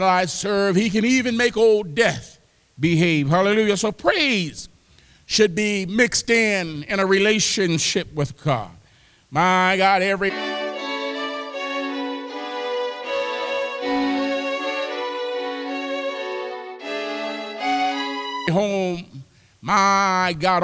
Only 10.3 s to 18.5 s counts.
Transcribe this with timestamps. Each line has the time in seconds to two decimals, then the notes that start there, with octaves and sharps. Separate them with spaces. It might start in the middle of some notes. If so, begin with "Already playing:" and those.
Already playing: A3 D4 F#4
10.39 D5
10.77 C#4 E4 A4 C#5
11.15 D5
11.53 C#4 F#4 A4 C#5
11.91 B4
12.29 B3 D4 G#4 B4
13.04 B3 E4 A4 C#5
13.42 C#5
13.80 A3 C#4 F#4 A4 B4
14.18 C#5
14.56 D4 F#4 A4
14.94 B4
15.32 C#4 F#4 A4
15.69 C#5
16.07 B3 F#4 A4
16.83 A3 D4 G#4 E5
17.59 C#4 G#4 F#5
17.96 B5